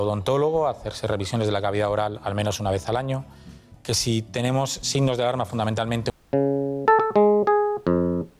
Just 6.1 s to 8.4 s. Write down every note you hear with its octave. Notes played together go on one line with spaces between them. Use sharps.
C#3
A4
A4
G#3
G#4
F2